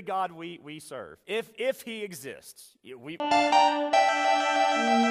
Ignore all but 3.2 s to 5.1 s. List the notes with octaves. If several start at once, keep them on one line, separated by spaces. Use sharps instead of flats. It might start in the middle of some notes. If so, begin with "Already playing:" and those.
Already playing: D4
F5 A5
D4 G5 A#5
D4 E5 G5
A#3